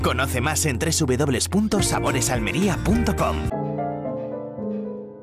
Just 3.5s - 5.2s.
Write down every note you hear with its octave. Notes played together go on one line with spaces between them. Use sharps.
F2 D3 G#3 C4 E5 G#5
D5 F5
B2 A3 D4 C5 E5
B4 D5
G#2 G#3 C4 A4 C5
B4